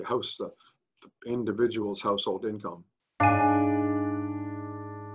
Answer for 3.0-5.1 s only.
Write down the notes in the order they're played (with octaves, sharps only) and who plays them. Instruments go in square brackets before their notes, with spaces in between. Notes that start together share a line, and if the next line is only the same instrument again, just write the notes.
[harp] G#2 [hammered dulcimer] D4 [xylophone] F5 G#5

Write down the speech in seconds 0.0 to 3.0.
house, the, the individual's household income,